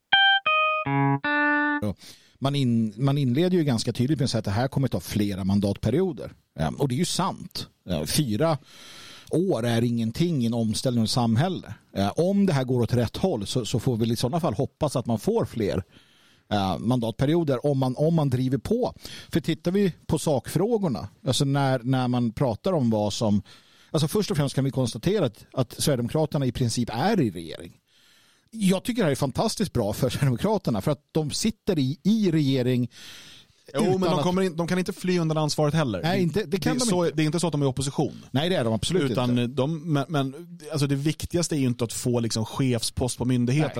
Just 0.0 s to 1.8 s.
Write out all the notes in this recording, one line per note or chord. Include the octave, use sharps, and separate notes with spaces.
G5
D#5
C#3
D4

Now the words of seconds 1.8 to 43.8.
Och man, in, man inleder ju ganska tydligt med att säga att det här kommer att ta flera mandatperioder. Och det är ju sant. Fyra år är ingenting i en omställning av samhälle. Om det här går åt rätt håll så, så får vi i sådana fall hoppas att man får fler mandatperioder om man, om man driver på. För tittar vi på sakfrågorna, alltså när, när man pratar om vad som Alltså först och främst kan vi konstatera att, att Sverigedemokraterna i princip är i regering. Jag tycker det här är fantastiskt bra för Sverigedemokraterna för att de sitter i, i regering Jo, men de, kommer in, de kan inte fly undan ansvaret heller. Nej, inte, det, kan det, de så, inte. det är inte så att de är i opposition. Nej, det är de absolut Utan inte. De, men men alltså det viktigaste är ju inte att få liksom chefspost på myndigheten,